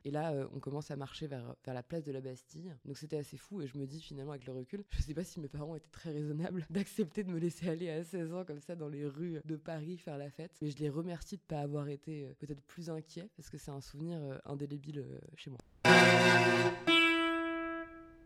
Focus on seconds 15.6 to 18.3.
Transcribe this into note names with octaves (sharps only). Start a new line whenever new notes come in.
A#2 F3
E4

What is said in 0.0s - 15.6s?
Et là, euh, on commence à marcher vers, vers la place de la Bastille. Donc c'était assez fou et je me dis finalement avec le recul, je sais pas si mes parents étaient très raisonnables d'accepter de me laisser aller à 16 ans comme ça dans les rues de Paris faire la fête. Mais je les remercie de pas avoir été euh, peut-être plus inquiet parce que c'est un souvenir euh, indélébile chez moi.